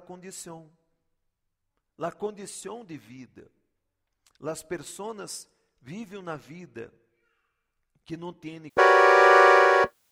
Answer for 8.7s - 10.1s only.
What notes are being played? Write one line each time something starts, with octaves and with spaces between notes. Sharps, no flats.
F#4 G4 A#4 B4 C#5 D5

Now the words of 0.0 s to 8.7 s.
condição. A condição de vida. As pessoas vivem na vida que não tem